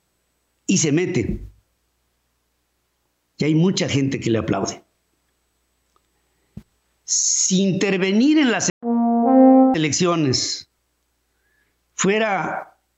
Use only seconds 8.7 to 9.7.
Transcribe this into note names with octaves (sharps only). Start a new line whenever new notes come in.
A#3
C4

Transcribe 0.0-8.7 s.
Y se mete. Y hay mucha gente que le aplaude. Si intervenir en las